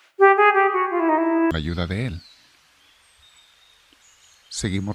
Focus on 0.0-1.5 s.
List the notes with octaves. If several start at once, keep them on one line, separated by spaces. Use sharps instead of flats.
G4
G#4
G4
F#4
F4
E4
D#4
E4